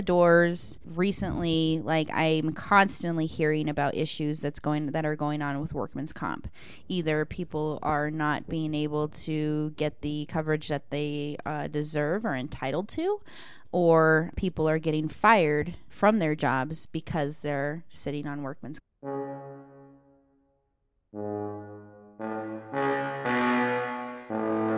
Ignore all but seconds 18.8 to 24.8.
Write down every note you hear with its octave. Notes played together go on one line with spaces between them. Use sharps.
C#3
G#2
A2
C#3
B2
A2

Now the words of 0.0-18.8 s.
doors recently, like I'm constantly hearing about issues that's going that are going on with workman's comp. Either people are not being able to get the coverage that they uh, deserve or entitled to, or people are getting fired from their jobs because they're sitting on workman's